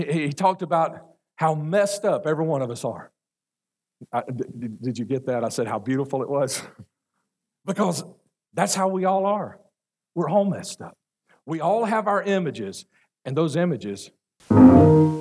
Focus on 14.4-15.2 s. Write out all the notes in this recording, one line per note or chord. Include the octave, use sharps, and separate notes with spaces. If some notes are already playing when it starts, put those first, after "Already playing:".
G#2
F2
B2
G2
D#3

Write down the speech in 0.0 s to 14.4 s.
he talked about how messed up every one of us are. I, did, did you get that? I said how beautiful it was. because that's how we all are. We're all messed up. We all have our images, and those images